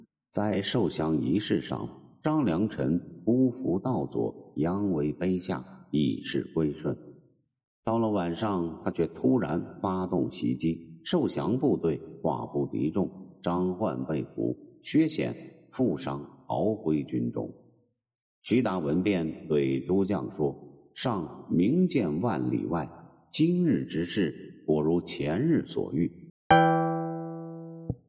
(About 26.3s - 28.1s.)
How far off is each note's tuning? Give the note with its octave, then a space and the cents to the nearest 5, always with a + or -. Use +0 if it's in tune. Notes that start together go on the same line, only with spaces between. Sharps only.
E3 +0 D5 -30 G5 +0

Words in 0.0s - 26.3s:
在受降仪式上，张良臣匍匐道左，扬威卑下，以示归顺。到了晚上，他却突然发动袭击，受降部队寡不敌众，张焕被俘，薛显负伤。逃回军中，徐达闻变，对诸将说：“上明见万里外，今日之事如前日所遇。